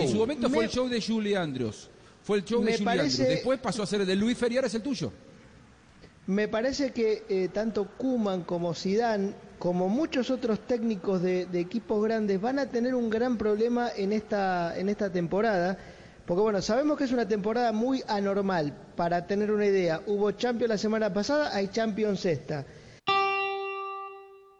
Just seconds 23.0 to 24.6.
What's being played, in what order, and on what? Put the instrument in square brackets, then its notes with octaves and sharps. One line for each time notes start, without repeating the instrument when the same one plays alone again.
[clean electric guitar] G4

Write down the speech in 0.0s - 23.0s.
En su momento fue Me- el show de Julie Andrews. Fue el show Me de Julie parece- Andrews. Después pasó a ser el de Luis Fer y ahora es el tuyo. Me parece que eh, tanto Kuman como Zidane, como muchos otros técnicos de, de equipos grandes, van a tener un gran problema en esta, en esta temporada. Porque bueno, sabemos que es una temporada muy anormal. Para tener una idea, hubo Champions la semana pasada, hay Champions esta.